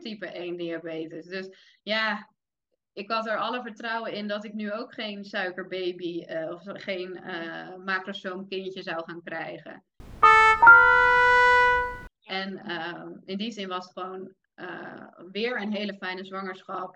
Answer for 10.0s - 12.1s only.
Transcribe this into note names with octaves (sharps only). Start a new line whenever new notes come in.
A4 D#6
B4 A#5 F6